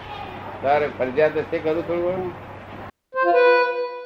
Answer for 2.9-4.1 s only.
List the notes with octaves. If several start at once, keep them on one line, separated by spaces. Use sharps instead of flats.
C5
F4
B4